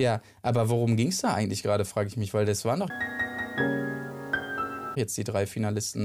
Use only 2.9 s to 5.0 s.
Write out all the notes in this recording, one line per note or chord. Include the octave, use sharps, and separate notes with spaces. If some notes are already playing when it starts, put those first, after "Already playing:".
Already playing: B2 G#6
A#6
A#6
A#6
C#3 G3 A#3 C#4 G#6
G6
E6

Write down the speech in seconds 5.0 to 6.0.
jetzt die drei Finalisten.